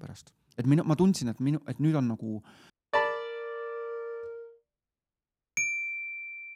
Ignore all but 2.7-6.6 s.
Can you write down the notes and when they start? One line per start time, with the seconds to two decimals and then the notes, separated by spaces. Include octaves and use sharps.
2.93 A#4 D5 A5 B5
5.57 D7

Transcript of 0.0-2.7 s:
pärast. et minu, ma tundsin, et minu, et nüüd on nagu,